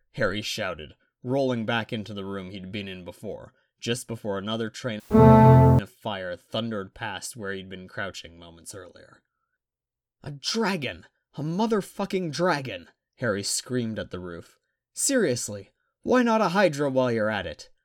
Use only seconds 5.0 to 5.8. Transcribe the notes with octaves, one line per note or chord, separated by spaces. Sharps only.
E2 C3 A3
F2 C3